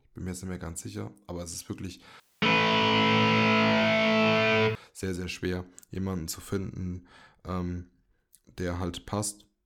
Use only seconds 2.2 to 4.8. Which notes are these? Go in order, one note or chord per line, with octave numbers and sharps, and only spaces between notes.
A3 B4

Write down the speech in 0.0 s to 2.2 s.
Ich bin mir jetzt nicht mehr ganz sicher, aber es ist wirklich